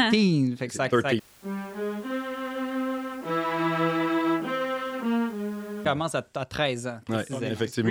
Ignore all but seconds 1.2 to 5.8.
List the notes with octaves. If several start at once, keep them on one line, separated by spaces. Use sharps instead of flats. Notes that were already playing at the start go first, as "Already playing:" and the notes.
G3
G#3
C4
E3 E4
C4
A#3
G#3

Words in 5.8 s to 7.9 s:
commence à, à 13 ans. Ouais, effectivement.